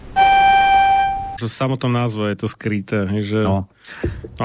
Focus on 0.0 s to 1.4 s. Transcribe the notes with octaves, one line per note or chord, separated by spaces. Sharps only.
G5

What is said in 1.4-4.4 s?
v samotnom názve je to skryté, hej, že No. no,